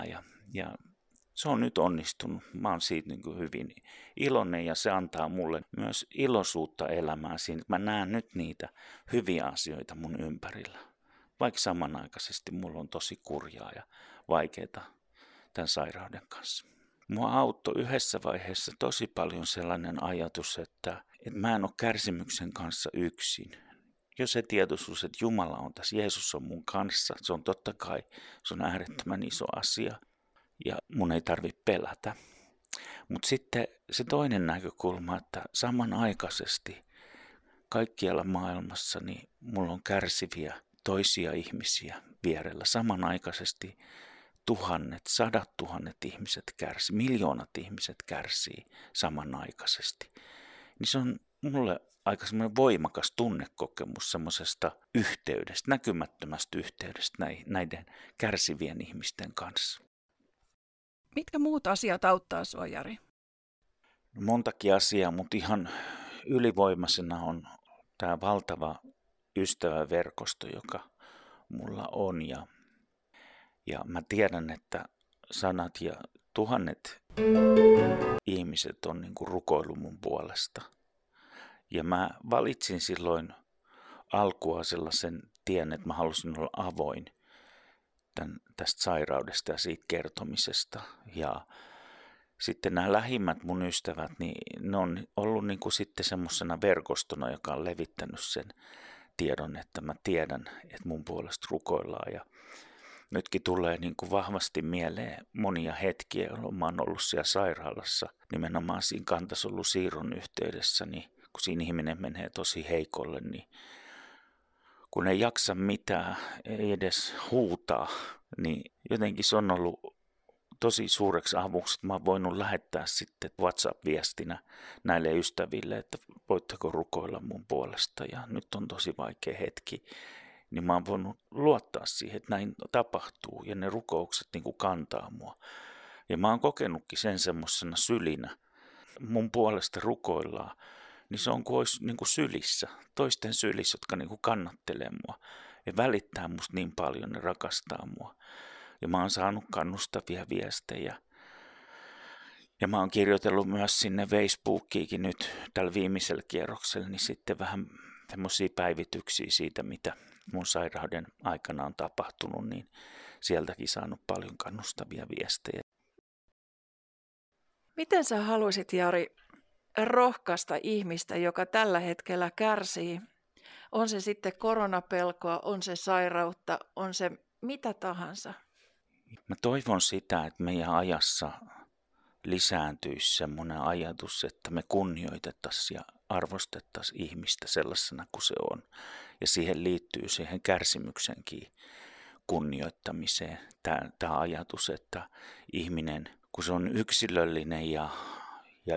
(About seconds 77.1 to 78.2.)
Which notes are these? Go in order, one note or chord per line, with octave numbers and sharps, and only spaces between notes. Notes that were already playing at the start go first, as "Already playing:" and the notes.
A3
C5 E5
A4
A2 C#3 F#3
C3 B3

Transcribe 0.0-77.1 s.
Ja, ja se on nyt onnistunut. Mä oon siitä niin kuin hyvin iloinen ja se antaa mulle myös iloisuutta elämään siinä, mä näen nyt niitä hyviä asioita mun ympärillä. Vaikka samanaikaisesti mulla on tosi kurjaa ja vaikeaa tämän sairauden kanssa. Mua auttoi yhdessä vaiheessa tosi paljon sellainen ajatus, että, että mä en ole kärsimyksen kanssa yksin. Jos se tietoisuus, että Jumala on tässä, Jeesus on mun kanssa, se on totta kai, se on äärettömän iso asia ja mun ei tarvitse pelätä. Mutta sitten se toinen näkökulma, että samanaikaisesti kaikkialla maailmassa niin mulla on kärsiviä toisia ihmisiä vierellä. Samanaikaisesti tuhannet, sadat tuhannet ihmiset kärsii, miljoonat ihmiset kärsii samanaikaisesti. Niin se on mulle aika semmoinen voimakas tunnekokemus semmoisesta yhteydestä, näkymättömästä yhteydestä näiden kärsivien ihmisten kanssa. Mitkä muut asiat auttaa sinua, Jari? No montakin asiaa, mutta ihan ylivoimaisena on tämä valtava ystäväverkosto, joka mulla on. Ja, ja mä tiedän, että sanat ja tuhannet